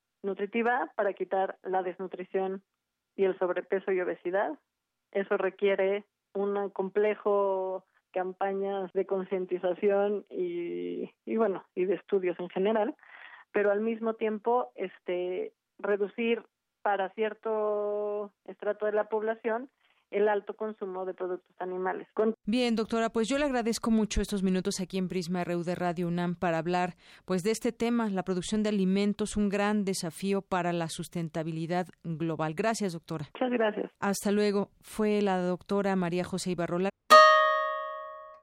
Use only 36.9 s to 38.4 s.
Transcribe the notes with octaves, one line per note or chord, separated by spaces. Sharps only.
C#5 D#5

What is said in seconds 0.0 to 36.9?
nutritiva para quitar la desnutrición y el sobrepeso y obesidad. Eso requiere un complejo campañas de concientización y, y bueno y de estudios en general pero al mismo tiempo este reducir para cierto estrato de la población el alto consumo de productos animales. Bien, doctora, pues yo le agradezco mucho estos minutos aquí en Prisma RU de Radio UNAM para hablar pues de este tema, la producción de alimentos, un gran desafío para la sustentabilidad global. Gracias, doctora. Muchas gracias. Hasta luego. Fue la doctora María José Ibarrola